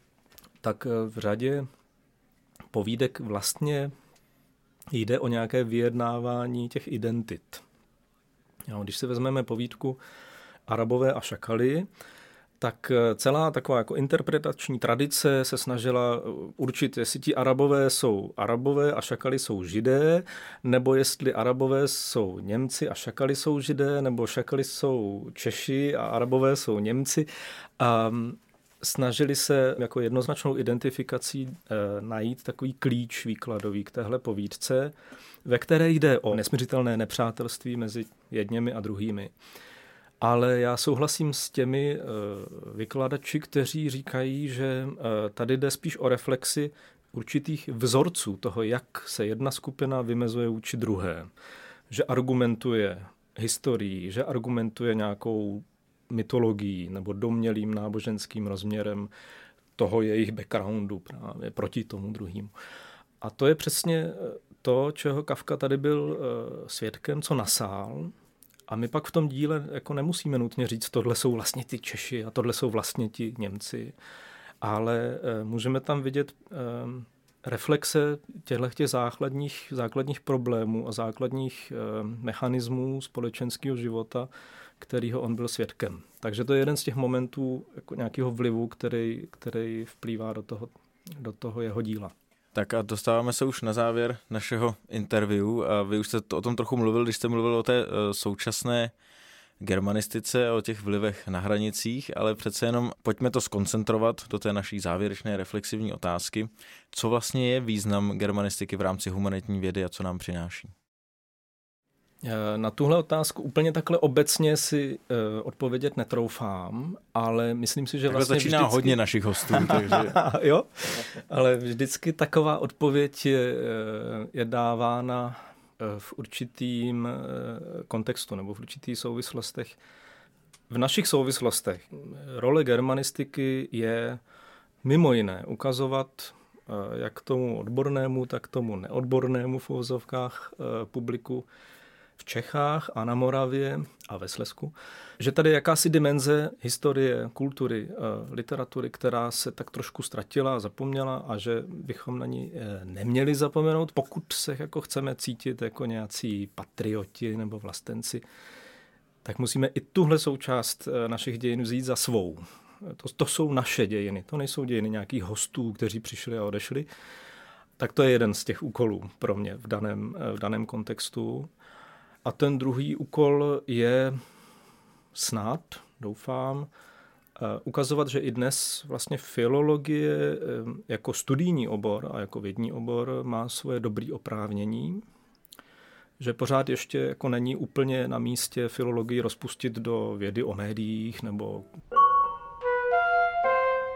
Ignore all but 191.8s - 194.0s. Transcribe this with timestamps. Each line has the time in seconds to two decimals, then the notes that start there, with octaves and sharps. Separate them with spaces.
191.92 B4 C5 C#6
192.24 A#5
192.64 B4
192.92 F5
193.44 C5 F#5